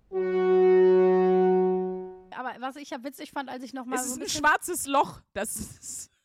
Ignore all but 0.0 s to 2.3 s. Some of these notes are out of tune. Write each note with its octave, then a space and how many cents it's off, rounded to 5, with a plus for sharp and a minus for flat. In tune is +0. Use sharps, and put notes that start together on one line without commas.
F#3 +0 F#4 +0